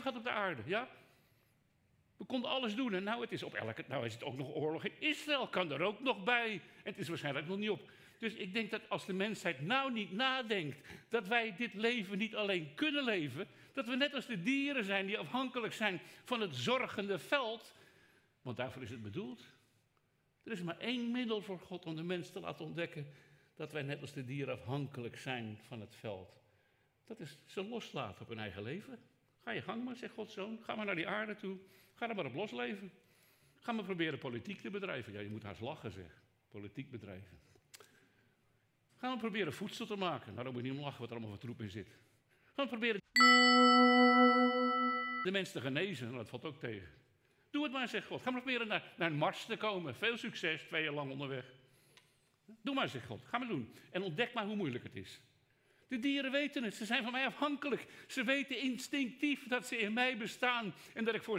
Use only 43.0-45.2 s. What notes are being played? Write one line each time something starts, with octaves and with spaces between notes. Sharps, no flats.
B3 E6 B6